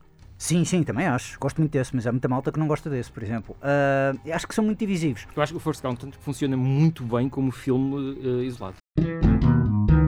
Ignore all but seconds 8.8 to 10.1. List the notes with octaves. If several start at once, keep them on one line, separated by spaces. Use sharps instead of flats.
D#3 E3
G1 F2 A2
D#2 B2 A#3
G#2
C#2 D#3 E3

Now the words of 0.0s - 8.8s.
Sim, sim, também acho. Gosto muito desse, mas há muita malta que não gosta desse, por exemplo. Uh, acho que são muito divisivos. Eu acho que o First Contact funciona muito bem como filme uh, isolado.